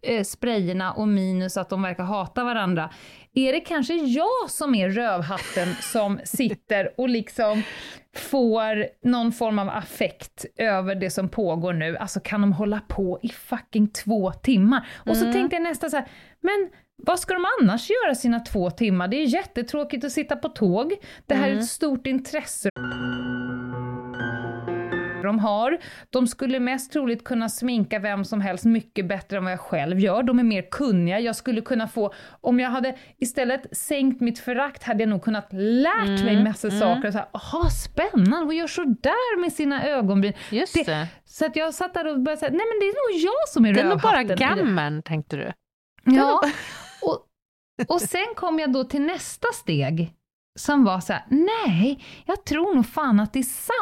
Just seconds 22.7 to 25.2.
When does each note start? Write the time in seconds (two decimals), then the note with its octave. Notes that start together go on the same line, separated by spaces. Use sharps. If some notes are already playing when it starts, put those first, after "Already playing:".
22.76 B2 F#6
22.84 F6
22.92 F#6
23.00 B2 F6
23.12 F#6
23.25 B2
23.48 B2
23.73 B2
23.97 B2
24.14 F#6
24.20 A#2 G6
24.44 F3
24.68 F3
24.92 F3 A6